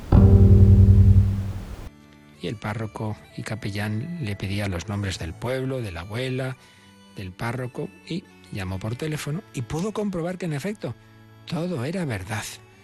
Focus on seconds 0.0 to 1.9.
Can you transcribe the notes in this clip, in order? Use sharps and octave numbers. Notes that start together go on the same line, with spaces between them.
F1 A#1 G2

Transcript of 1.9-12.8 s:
y el párroco y capellán le pedía los nombres del pueblo, de la abuela, del párroco y llamó por teléfono y pudo comprobar que en efecto todo era verdad.